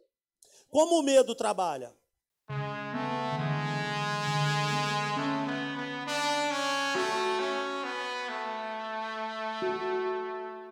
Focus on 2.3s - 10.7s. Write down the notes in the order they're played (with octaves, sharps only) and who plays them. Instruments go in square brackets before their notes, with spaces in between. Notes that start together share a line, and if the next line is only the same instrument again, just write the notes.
[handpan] C#3 [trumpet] G#3
[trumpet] A3 [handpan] B3
[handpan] D3
[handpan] E3 [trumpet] G#3
[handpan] D3
D3
B3
[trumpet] A3 [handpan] C#4
[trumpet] B3
B3
D4
C#4
[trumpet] A3 [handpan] F#4
[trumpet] C#4
B3
A3
[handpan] F#4